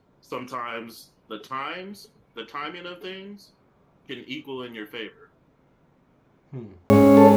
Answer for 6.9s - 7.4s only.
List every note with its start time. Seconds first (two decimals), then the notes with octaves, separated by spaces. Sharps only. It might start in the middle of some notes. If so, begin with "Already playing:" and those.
Already playing: G#2 G#3 C#4 C#5
7.17 A4